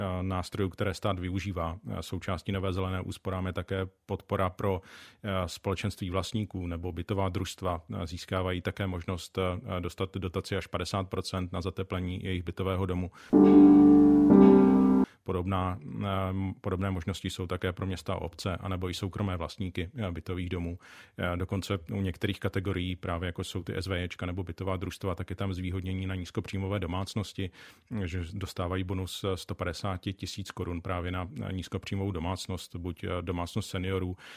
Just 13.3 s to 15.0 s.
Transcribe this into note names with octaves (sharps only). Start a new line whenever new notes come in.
D2 D3 G3
C2 C3 G3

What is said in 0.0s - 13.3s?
nástrojů, které stát využívá. Součástí nové zelené úsporám je také podpora pro společenství vlastníků nebo bytová družstva. Získávají také možnost dostat dotaci až 50% na zateplení jejich bytového domu.